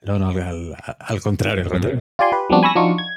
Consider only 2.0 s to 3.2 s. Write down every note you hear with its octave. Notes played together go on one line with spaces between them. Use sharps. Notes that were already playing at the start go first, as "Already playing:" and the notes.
F4 G4 D5 G#5 C6
G4 B4
F3 G3 B3 C4 D4 F#4
G#5 B5 C#6 E6 A#6
F3 D4 D#4 F4 F#4 C#6
G#6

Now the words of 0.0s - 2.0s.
No, no, al, al contrario, contrario.